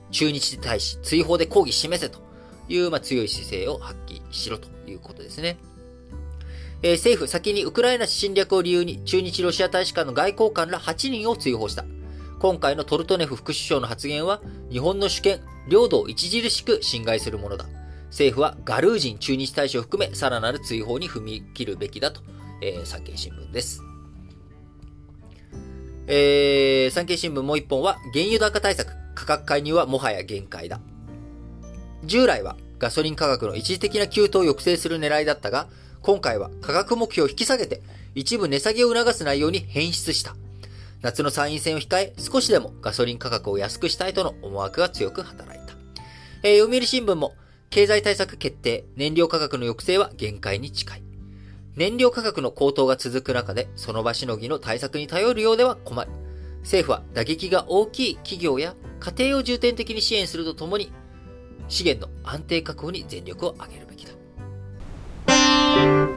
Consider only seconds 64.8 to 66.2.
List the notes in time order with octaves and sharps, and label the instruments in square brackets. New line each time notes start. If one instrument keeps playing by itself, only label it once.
[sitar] C4 [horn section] D4
[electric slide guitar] D3 G4 D5